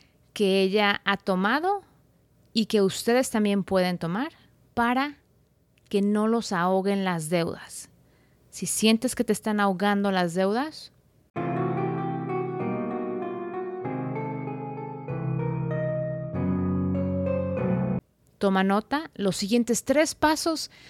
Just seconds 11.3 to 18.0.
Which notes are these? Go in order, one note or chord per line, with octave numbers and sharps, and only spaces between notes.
C3 E3 A3 F4
F#4
G4
G4
F#4
B2 G3 A#3 D#4
F#4
F4
F#4
C3 D#3 G#3 C4 G#4
A4
G#4
A4
C#2 C3 E3 B4
A#4
D#5
F#2 C#3 F#3 B3
C#5
C5
C2 B2 F#3 A3 B4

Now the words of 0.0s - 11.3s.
que ella ha tomado y que ustedes también pueden tomar para que no los ahoguen las deudas. Si sientes que te están ahogando las deudas,